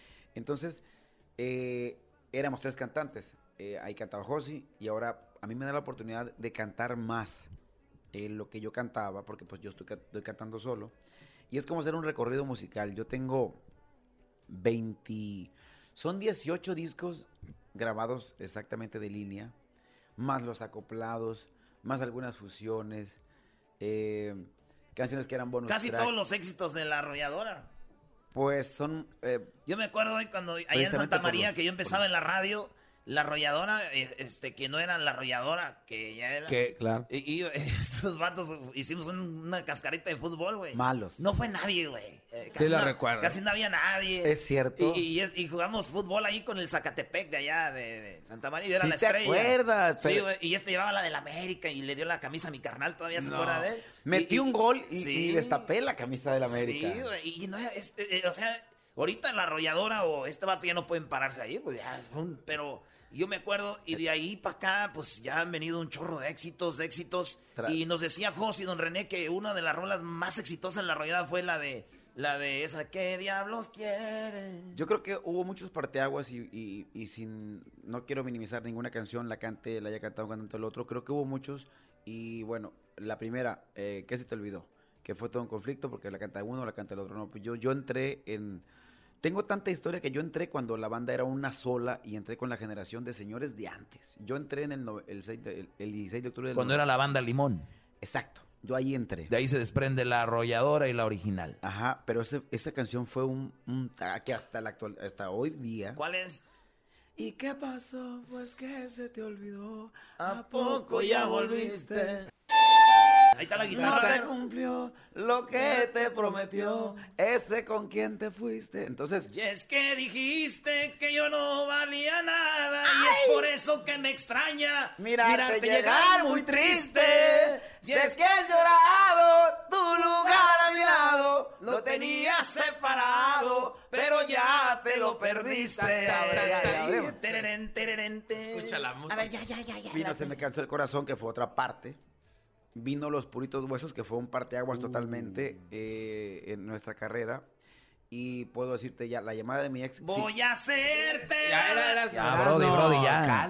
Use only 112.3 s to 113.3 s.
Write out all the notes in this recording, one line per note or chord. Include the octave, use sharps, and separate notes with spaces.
A5
G5